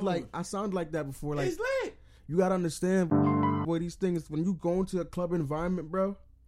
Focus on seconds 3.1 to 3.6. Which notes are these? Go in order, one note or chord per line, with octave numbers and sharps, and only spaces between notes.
G2 D3 A3
C6
B5